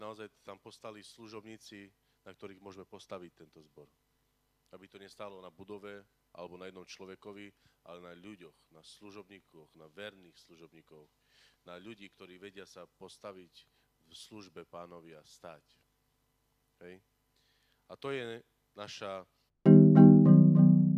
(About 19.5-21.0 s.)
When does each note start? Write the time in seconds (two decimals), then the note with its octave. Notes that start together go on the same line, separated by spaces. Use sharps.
19.66 D#3 G3 B3 D#4 G4
19.95 D#3 G3 B3 D#4 G4
20.25 D#3 F#3 B3
20.55 D#3 F#3 B3